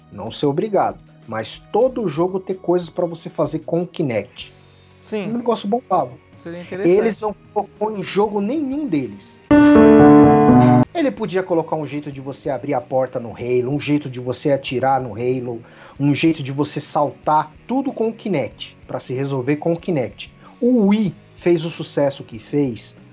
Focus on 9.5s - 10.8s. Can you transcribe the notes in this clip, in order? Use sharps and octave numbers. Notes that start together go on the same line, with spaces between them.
D4
A3
D3
D3
B2